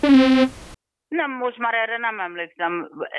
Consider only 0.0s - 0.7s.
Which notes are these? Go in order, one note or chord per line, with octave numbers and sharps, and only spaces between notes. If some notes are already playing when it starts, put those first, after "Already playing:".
D4
C#4
C4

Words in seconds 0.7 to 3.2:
Nem, most már erre nem emlékszem